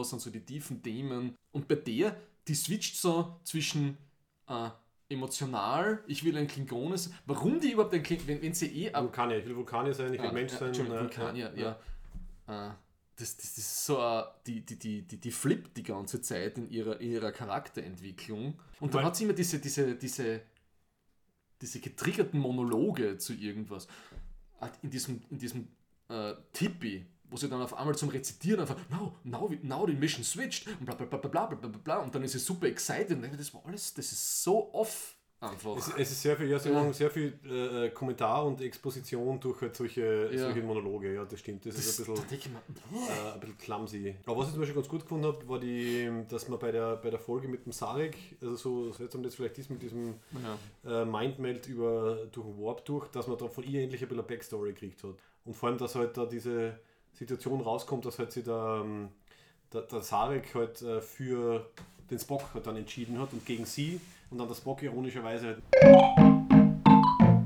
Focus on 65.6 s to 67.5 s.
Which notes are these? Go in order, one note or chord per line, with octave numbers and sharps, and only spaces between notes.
C5
D#3 G#3 C4 C#5
F#5
G5
D#3 G#3 C4
D#3 G#3 C4
D#3 G#3 C4 A5
B5
A#2 F3 A3